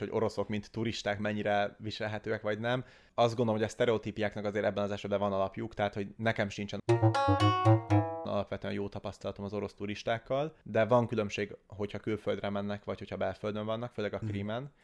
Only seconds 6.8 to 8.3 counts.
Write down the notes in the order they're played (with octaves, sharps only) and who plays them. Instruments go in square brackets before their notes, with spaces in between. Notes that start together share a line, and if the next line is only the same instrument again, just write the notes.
[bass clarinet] A#2 [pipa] A#3
[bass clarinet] A2
[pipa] C#4
[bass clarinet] G2
[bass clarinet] G#2 [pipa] F#4
[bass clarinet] A2 [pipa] A#3
[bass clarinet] G#2 [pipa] E3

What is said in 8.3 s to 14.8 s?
alapvetően jó tapasztalatom az orosz turistákkal, de van különbség, hogyha külföldre mennek, vagy hogyha belföldön vannak, főleg a Krímen.